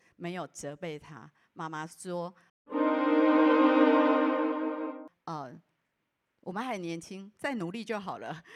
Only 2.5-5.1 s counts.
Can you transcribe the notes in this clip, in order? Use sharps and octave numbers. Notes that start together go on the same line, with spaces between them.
C4 D4 D#4 A#4 C5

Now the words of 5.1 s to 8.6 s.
：“呃，我们还年轻，再努力就好了。